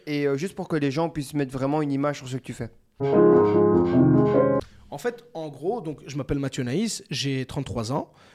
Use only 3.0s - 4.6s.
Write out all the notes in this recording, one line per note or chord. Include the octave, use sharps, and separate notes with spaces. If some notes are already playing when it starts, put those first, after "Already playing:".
Already playing: C#3
F3 G#3 D#4 A#4
G#2
F3 G#3
F2
C3 D#3
G#3
C#4 G4 C5